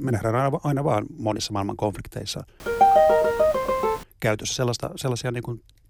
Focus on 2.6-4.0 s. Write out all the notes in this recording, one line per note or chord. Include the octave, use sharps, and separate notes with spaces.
A#4
G5
D#5
A#4
A#4
D#5
C5
C5
A4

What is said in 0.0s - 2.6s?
Me nähdään aina, aina vaan monissa maailman konflikteissa